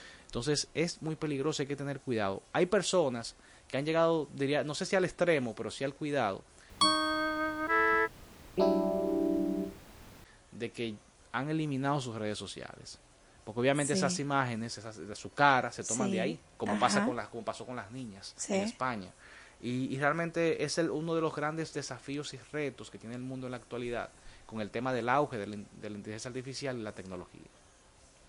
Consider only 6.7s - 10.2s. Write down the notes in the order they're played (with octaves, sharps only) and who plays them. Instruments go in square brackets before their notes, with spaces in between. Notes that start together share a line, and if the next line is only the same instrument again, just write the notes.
[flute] D#4 [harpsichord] C#6
[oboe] E4 [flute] A4
[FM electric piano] F#3 G3 D4 E4 G4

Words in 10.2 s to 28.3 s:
de que han eliminado sus redes sociales. Porque obviamente esas imágenes de su cara se toman de ahí, como pasa con las, como pasó con las niñas en España. Y, realmente es el, uno de los grandes desafíos y retos que tiene el mundo en la actualidad con el tema del auge de la, inteligencia artificial y la tecnología.